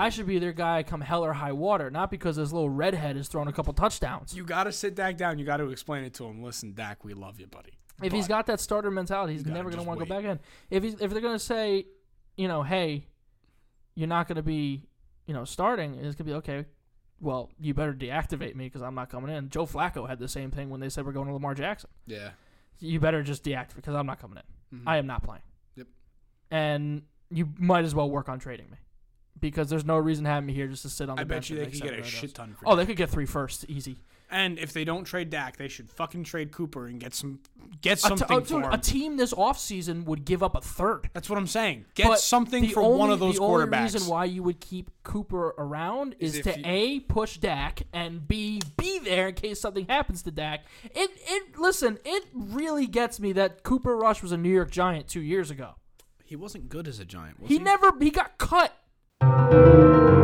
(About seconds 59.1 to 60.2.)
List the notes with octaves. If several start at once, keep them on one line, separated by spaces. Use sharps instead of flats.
C3
B3
D#2
E4
C4
A#4
F#1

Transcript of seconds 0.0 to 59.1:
I should be their guy come hell or high water, not because this little redhead has thrown a couple touchdowns. you got to sit Dak down. You got to explain it to him. Listen, Dak, we love you, buddy. If he's got that starter mentality, he's never going to want to go back in. If he's, if they're going to say, you know, hey, you're not going to be, you know, starting, it's going to be okay. Well, you better deactivate me because I'm not coming in. Joe Flacco had the same thing when they said we're going to Lamar Jackson. yeah. You better just deactivate because I'm not coming in. I am not playing. Mm-hmm. Yep. And you might as well work on trading me because there's no reason having me here just to sit on the bench. I bet bench you and they make could get a seven shit ton for. Oh, Dak. they could get three first, easy. And if they don't trade Dak, they should fucking trade Cooper and get some get A, t- something oh, for dude, him. a team this offseason would give up a third. That's what I'm saying. Get But something the for only, one of those the quarterbacks. only reason why you would keep Cooper around is, Is to you- a push Dak and b be there in case something happens to Dak. It it listen, it really gets me that Cooper Rush was a New York Giant two years ago. he wasn't good as a giant. Was He he, never he got cut